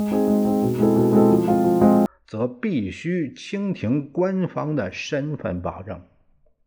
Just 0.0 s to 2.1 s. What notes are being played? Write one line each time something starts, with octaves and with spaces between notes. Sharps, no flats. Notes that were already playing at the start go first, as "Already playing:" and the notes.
Already playing: G#3
C4 D#4 G#4
G#3
C4 D#4 G#4
B2
G#3 C4 E4 A4
B2
G#3 C4 E4 A4
F3
G#3 C4 F4
F3
G#3 C4 F4